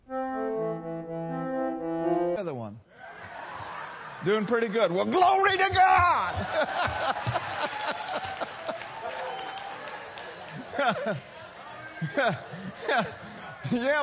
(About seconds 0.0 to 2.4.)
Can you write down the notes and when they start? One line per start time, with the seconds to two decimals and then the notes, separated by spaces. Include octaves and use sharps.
0.09 C4
0.32 A3
0.57 E3
0.81 E3
1.04 E3
1.29 C4
1.53 E3
1.77 E3
2.01 F3